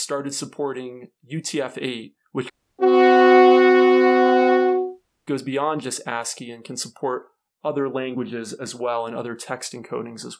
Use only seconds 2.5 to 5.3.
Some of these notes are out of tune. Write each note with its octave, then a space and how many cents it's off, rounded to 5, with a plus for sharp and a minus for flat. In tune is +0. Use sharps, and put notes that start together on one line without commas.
C4 -35 F#4 -5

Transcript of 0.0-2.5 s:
started supporting UTF-8, which